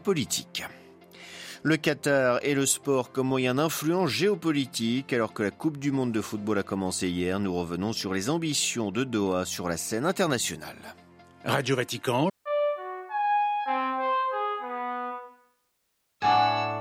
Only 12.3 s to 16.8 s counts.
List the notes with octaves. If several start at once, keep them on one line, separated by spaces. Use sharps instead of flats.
D5
F#4
G#5
C4
C5
G#4
B3
A2 D4 F#5 G#5 E6